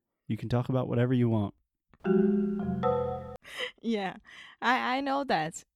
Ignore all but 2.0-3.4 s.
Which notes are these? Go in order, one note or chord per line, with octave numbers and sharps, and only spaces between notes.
F3 F#3 G#3 F#4 G4
F2 C3 F#3
B4 C5 F#5 A5 D#6 E6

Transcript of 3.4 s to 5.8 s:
yeah, I, I know that.